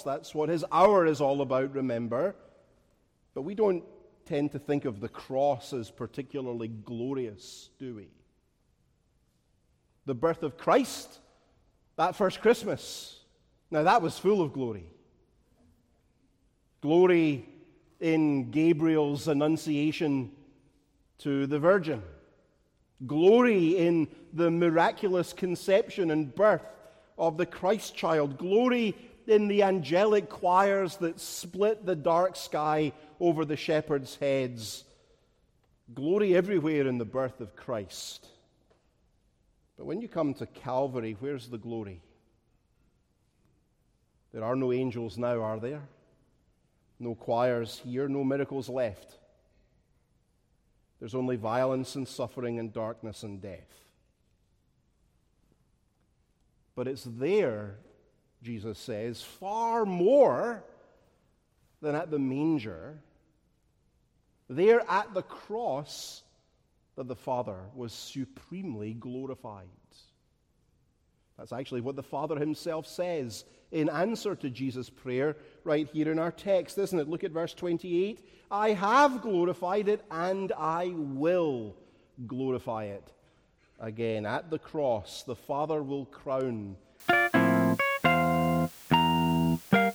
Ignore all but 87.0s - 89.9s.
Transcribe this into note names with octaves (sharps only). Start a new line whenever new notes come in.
F4 D5
A2 F3 A#3 C4 E4
C#5
E2 C5 F5
E2 A#5
G3 A#4 F5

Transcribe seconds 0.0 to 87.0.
That's what his hour is all about, remember. But we don't tend to think of the cross as particularly glorious, do we? The birth of Christ, that first Christmas, now that was full of glory. Glory in Gabriel's annunciation to the Virgin. Glory in the miraculous conception and birth of the Christ child. Glory in the angelic choirs that split the dark sky over the shepherds' heads. Glory everywhere in the birth of Christ. But when you come to Calvary, where's the glory? There are no angels now, are there? No choirs here, no miracles left. There's only violence and suffering and darkness and death. But it's there, Jesus says, far more than at the manger, there at the cross, that the Father was supremely glorified. That's actually what the Father himself says in answer to Jesus' prayer right here in our text, isn't it? Look at verse 28. I have glorified it and I will glorify it. Again, at the cross, the Father will crown